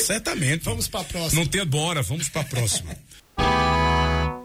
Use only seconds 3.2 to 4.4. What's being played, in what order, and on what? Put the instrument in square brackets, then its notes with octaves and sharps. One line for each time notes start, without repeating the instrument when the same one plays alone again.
[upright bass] D2 D#3 [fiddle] B3 [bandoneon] E4 G#4 [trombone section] G4
[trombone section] B2 F#3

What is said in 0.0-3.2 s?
Certamente. Vamos para a próxima. Não tenha, bora, vamos para a próxima.